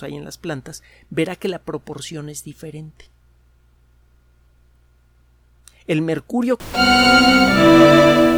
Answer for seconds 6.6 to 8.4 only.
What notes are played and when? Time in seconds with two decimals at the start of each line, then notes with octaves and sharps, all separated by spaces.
6.76 C2 B3 C4 F#5 F6 C#7
7.54 D3 B3 E4 D5